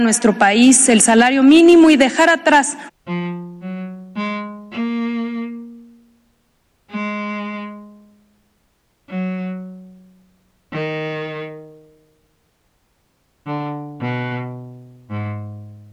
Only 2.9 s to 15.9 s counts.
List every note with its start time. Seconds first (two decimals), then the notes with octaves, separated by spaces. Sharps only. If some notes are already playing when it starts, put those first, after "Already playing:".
3.07 F3
3.62 F#3
4.16 G#3
4.72 A#3
6.91 G#3
9.09 F#3
10.73 D#3
13.46 D3
14.01 B2
15.11 G#2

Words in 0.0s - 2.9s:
nuestro país el salario mínimo y dejar atrás